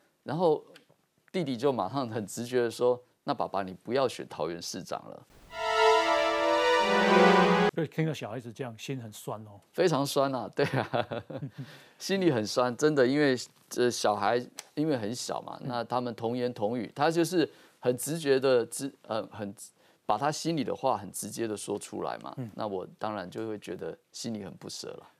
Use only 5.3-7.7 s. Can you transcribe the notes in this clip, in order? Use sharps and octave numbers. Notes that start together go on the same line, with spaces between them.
A4 E5 F5 A#5 B5
E4 D5
B4 D5 A#5
F3 F#3 G#3 F#4 G4 B4
G#4